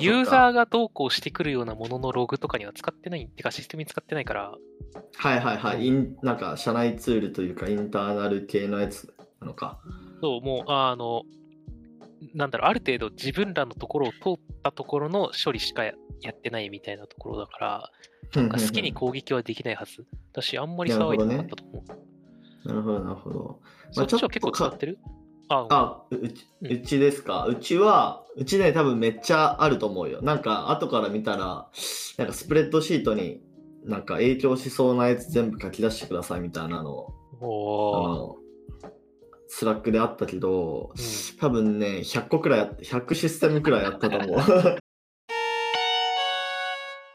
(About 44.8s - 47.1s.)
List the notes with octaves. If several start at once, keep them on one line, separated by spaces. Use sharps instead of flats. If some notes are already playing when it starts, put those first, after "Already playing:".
A#4 A5
F#5
C#5